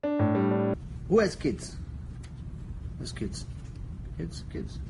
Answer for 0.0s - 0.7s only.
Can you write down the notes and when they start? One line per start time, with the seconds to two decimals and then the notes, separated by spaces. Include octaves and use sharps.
0.03 D4
0.19 A2
0.35 G3
0.51 D4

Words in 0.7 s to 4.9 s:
who has kids? Has kids? Kids, kids.